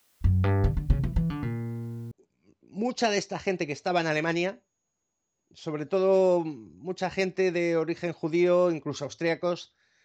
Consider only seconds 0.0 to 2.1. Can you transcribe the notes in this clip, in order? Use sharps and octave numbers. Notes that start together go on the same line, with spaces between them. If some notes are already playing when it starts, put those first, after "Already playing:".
F#2
G2
D3
D3
C#3
E3
E3
D3
A#2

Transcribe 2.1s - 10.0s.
mucha de esta gente que estaba en Alemania, sobre todo mucha gente de origen judío, incluso austríacos,